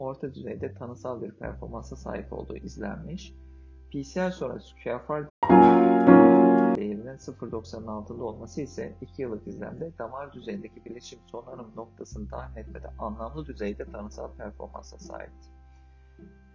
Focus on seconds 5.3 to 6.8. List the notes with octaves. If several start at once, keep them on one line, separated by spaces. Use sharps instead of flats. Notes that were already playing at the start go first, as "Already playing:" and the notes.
A#5
F#3 A#3 C#4 F4 F5 G#5
F#3 A#3 C#4 F4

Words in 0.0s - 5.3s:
orta düzeyde tanısal bir performansa sahip olduğu izlenmiş PCL sonrası QFR